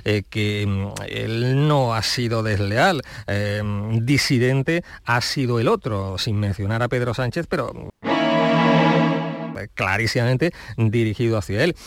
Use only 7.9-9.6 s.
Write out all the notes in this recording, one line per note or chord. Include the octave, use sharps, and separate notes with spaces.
D#3 E3 A#3 C#4 E4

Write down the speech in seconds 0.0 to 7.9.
que mm, él no ha sido desleal, disidente ha sido el otro, sin mencionar a Pedro Sánchez, pero